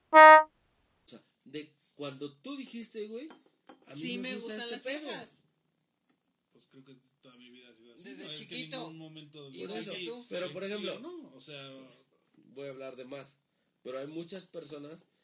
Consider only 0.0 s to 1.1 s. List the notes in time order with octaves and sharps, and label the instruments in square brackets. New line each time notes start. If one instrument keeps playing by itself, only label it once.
[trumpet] D#4